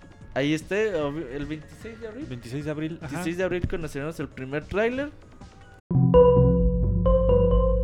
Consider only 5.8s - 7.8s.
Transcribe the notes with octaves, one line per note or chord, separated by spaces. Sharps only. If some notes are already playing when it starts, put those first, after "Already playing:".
C3 F3
C2 B4
C3 F3
G#1
G2 F3
G#1 C5
G2 F3 B4
G#1 C5